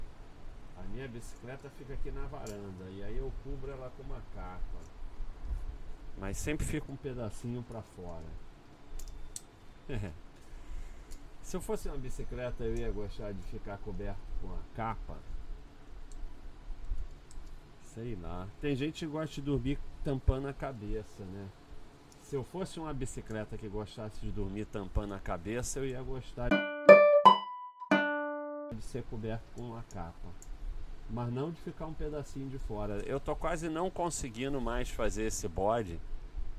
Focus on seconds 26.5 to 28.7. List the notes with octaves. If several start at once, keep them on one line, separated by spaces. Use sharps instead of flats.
D4
D5
B5
D4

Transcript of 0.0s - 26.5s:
A minha bicicleta fica aqui na varanda e aí eu cubro ela com uma capa. Mas sempre fica um pedacinho para fora. Se eu fosse uma bicicleta eu ia gostar de ficar coberto com a capa. Sei lá. Tem gente que gosta de dormir tampando a cabeça, né? Se eu fosse uma bicicleta que gostasse de dormir tampando a cabeça, eu ia gostar